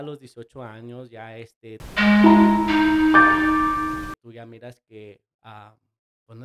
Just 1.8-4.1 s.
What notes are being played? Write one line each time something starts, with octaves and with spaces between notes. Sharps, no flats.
G#3
E4 A#5
D#4
D6 G6 A6